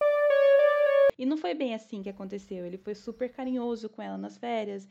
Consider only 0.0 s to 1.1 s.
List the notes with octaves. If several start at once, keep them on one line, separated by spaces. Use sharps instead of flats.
D5
C#5
D5
C#5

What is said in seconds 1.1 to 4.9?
E não foi bem assim que aconteceu. Ele foi super carinhoso com ela nas férias.